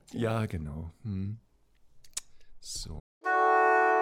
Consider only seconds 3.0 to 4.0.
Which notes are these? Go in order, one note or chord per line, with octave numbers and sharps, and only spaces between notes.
E4 F#4 A4 D5 G5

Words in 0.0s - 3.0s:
erzählen. Ja, genau. Hm. So,